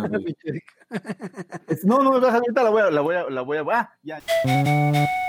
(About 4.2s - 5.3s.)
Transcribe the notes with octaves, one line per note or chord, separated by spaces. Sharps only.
E5
C3 F#5
C#3
D3 F#5
F#5